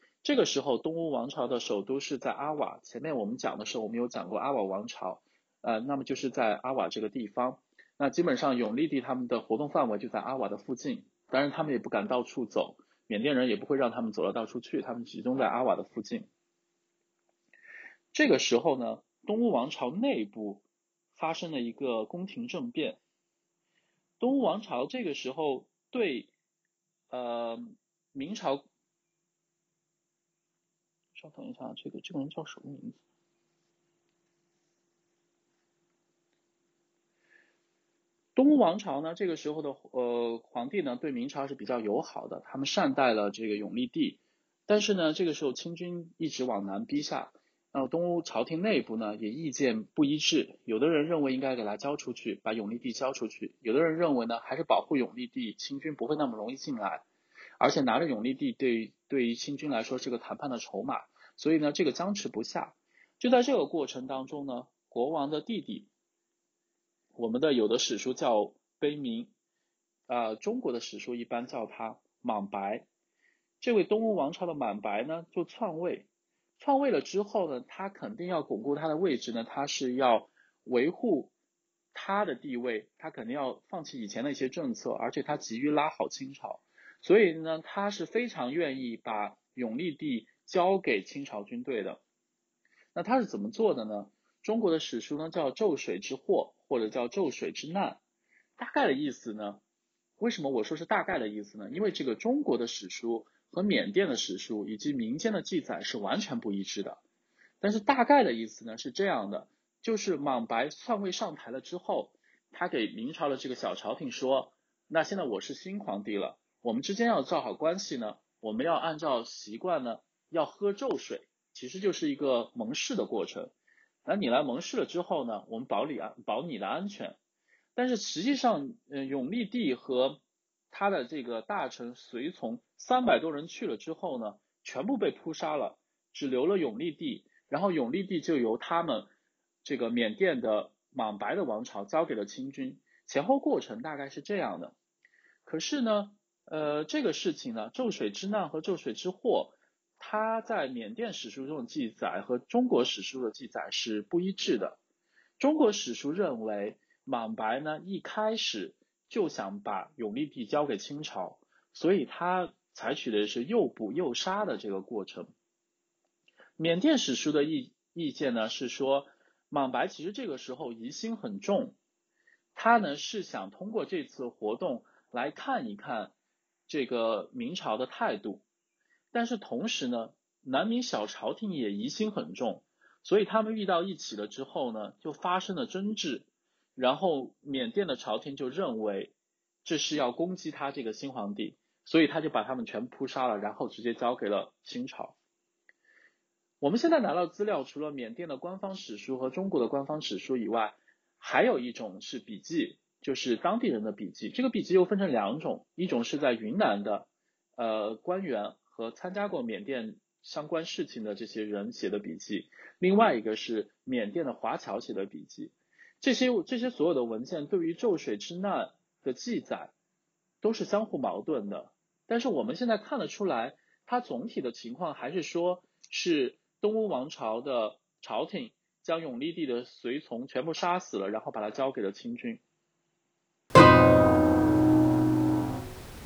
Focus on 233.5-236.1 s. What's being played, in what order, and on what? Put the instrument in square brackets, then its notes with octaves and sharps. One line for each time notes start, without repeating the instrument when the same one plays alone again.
[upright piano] B1 F2 G#2 [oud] D#4 B4 C5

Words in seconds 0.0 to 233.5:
这个时候东吴王朝的首都是在阿瓦，前面我们讲的时候我们有讲过阿瓦王朝，呃，那么就是在阿瓦这个地方。那基本上永历帝他们的活动范围就在阿瓦的附近，当然他们也不敢到处走，缅甸人也不会让他们走得到处去，他们集中在阿瓦的附近。这个时候呢，东乌王朝内部发生了一个宫廷政变，东吴王朝这个时候对呃明朝，稍等一下，这个这个人叫什么名字？东吴王朝呢，这个时候的呃皇帝呢，对明朝是比较友好的，他们善待了这个永历帝。但是呢，这个时候清军一直往南逼下，那东吴朝廷内部呢也意见不一致，有的人认为应该给他交出去，把永历帝交出去；有的人认为呢，还是保护永历帝，清军不会那么容易进来，而且拿着永历帝对对于清军来说是个谈判的筹码，所以呢，这个僵持不下。就在这个过程当中呢，国王的弟弟，我们的有的史书叫悲明，啊，中国的史书一般叫他莽白。这位东吴王朝的满白呢，就篡位。篡位了之后呢，他肯定要巩固他的位置呢，他是要维护他的地位，他肯定要放弃以前的一些政策，而且他急于拉好清朝，所以呢，他是非常愿意把永历帝交给清朝军队的。那他是怎么做的呢？中国的史书呢叫咒水之祸，或者叫咒水之难，大概的意思呢？为什么我说是大概的意思呢？因为这个中国的史书。和缅甸的史书以及民间的记载是完全不一致的，但是大概的意思呢是这样的，就是莽白篡位上台了之后，他给明朝的这个小朝廷说，那现在我是新皇帝了，我们之间要造好关系呢，我们要按照习惯呢，要喝咒水，其实就是一个盟誓的过程，那你来盟誓了之后呢，我们保你安保你的安全，但是实际上，嗯，永历帝和他的这个大臣随从三百多人去了之后呢，全部被扑杀了，只留了永历帝，然后永历帝就由他们这个缅甸的莽白的王朝交给了清军，前后过程大概是这样的。可是呢，呃，这个事情呢，咒水之难和咒水之祸，它在缅甸史书中的记载和中国史书的记载是不一致的。中国史书认为莽白呢一开始。就想把永历帝交给清朝，所以他采取的是诱捕诱杀的这个过程。缅甸史书的意意见呢是说，莽白其实这个时候疑心很重，他呢是想通过这次活动来看一看这个明朝的态度，但是同时呢，南明小朝廷也疑心很重，所以他们遇到一起了之后呢，就发生了争执。然后缅甸的朝廷就认为这是要攻击他这个新皇帝，所以他就把他们全部扑杀了，然后直接交给了清朝。我们现在拿到资料，除了缅甸的官方史书和中国的官方史书以外，还有一种是笔记，就是当地人的笔记。这个笔记又分成两种，一种是在云南的呃官员和参加过缅甸相关事情的这些人写的笔记，另外一个是缅甸的华侨写的笔记。这些这些所有的文件对于咒水之难的记载都是相互矛盾的，但是我们现在看得出来，它总体的情况还是说是东吴王朝的朝廷将永历帝的随从全部杀死了，然后把他交给了清军。